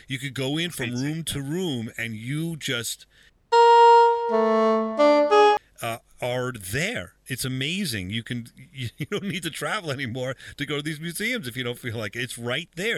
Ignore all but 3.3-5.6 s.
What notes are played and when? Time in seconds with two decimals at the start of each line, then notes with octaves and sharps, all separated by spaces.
3.53 A#4
4.31 A3
4.99 D4
5.31 G#4